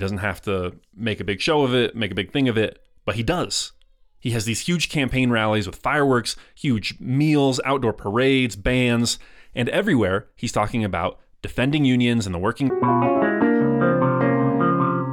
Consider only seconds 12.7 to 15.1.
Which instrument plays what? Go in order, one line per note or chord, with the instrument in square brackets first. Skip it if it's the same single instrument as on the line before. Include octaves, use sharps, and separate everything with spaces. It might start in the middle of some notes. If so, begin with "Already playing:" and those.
Already playing: [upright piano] F#4 G4
[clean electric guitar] B2
[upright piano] F4
[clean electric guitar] C#4 [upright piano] F4
[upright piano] E4
[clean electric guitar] G#3
[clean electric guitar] A#3 [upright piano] D4
[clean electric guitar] C#2
[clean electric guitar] F3 [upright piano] C4
[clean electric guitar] C3
[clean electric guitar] A#3 [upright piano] C#4
[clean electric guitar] C#2
F3
C3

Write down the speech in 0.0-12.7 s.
doesn't have to make a big show of it, make a big thing of it, but he does. He has these huge campaign rallies with fireworks, huge meals, outdoor parades, bands, and everywhere he's talking about defending unions and the working